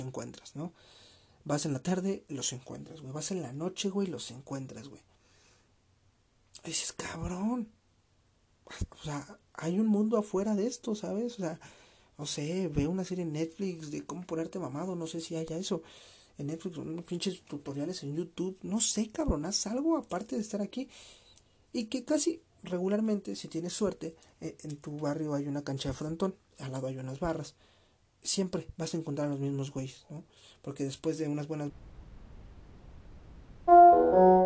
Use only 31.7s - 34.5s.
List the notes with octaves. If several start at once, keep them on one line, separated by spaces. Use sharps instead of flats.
F4
E2
F#3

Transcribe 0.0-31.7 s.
encuentras, ¿no? Vas en la tarde, los encuentras, güey. Vas en la noche, güey, los encuentras, güey dices, cabrón. O sea, hay un mundo afuera de esto, ¿sabes? O sea, no sé, ve una serie en Netflix de cómo ponerte mamado, no sé si haya eso. En Netflix, unos pinches tutoriales en YouTube, no sé, cabrón, haz algo aparte de estar aquí. Y que casi regularmente, si tienes suerte, eh, en tu barrio hay una cancha de frontón, al lado hay unas barras. Siempre vas a encontrar a los mismos güeyes, ¿no? Porque después de unas buenas